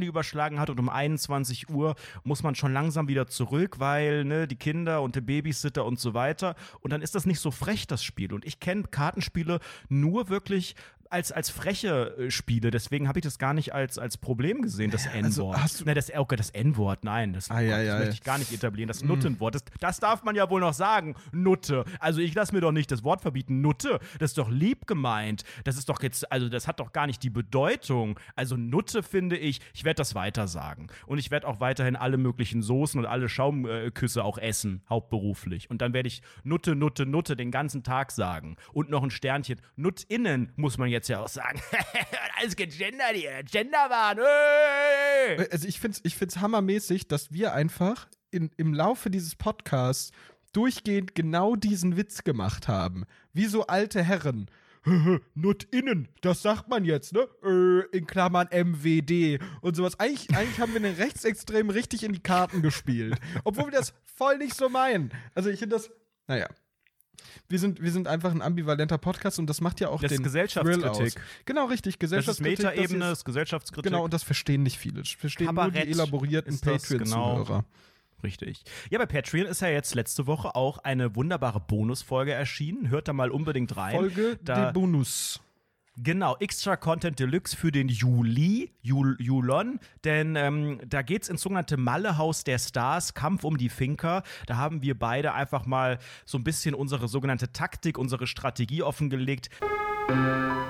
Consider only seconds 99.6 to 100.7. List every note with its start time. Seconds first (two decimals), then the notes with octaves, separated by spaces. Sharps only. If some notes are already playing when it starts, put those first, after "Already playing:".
99.62 G#4
100.09 C3
100.50 B5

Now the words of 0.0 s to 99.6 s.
überschlagen hat und um 21 Uhr muss man schon langsam wieder zurück, weil ne, die Kinder und der Babysitter und so weiter. Und dann ist das nicht so frech, das Spiel. Und ich kenne Kartenspiele nur wirklich als, als freche äh, Spiele, deswegen habe ich das gar nicht als, als Problem gesehen, das also N-Wort. hast du- ne, das, okay, das N-Wort, nein, das, Ei, ei, das ei. möchte ich gar nicht etablieren. Das Nuttenwort, das, das darf man ja wohl noch sagen. Nutte. Also ich lasse mir doch nicht das Wort verbieten. Nutte, das ist doch lieb gemeint. Das ist doch jetzt, also das hat doch gar nicht die Bedeutung. Also Nutte finde ich, ich werde das weiter sagen. Und ich werde auch weiterhin alle möglichen Soßen und alle Schaumküsse auch essen, hauptberuflich. Und dann werde ich Nutte, Nutte, Nutte den ganzen Tag sagen. Und noch ein Sternchen. Nuttinnen muss man jetzt ja auch sagen. Alles gegendert hier. Genderwahn. Hey! also ich find's, ich find's hammermäßig, dass wir einfach in, im Laufe dieses Podcasts durchgehend genau diesen Witz gemacht haben. Wie so alte Herren. Nutinnen, das sagt man jetzt, ne? Äh, in Klammern MWD und sowas. Eigentlich, eigentlich haben wir den Rechtsextremen richtig in die Karten gespielt. Obwohl wir das voll nicht so meinen. Also ich finde das, naja. Wir sind, wir sind einfach ein ambivalenter Podcast und das macht ja auch Das den Gesellschaftskritik. Genau, richtig. Das ist Gesellschaftskritik. Metaebene, das ist Gesellschaftskritik. Genau, und das verstehen nicht viele. Das verstehen nur Kabarett die elaborierten genau. Patreon-Zuhörer. Richtig. Ja, bei Patreon ist ja jetzt letzte Woche auch eine wunderbare Bonusfolge erschienen. Hört da mal unbedingt rein. Folge da, de Bonus. Genau, Extra Content Deluxe für den Juli, Jul, Julon, denn ähm, da geht's ins sogenannte Mallehaus der Stars, Kampf um die Finker. Da haben wir beide einfach mal so ein bisschen unsere sogenannte Taktik, unsere Strategie offengelegt,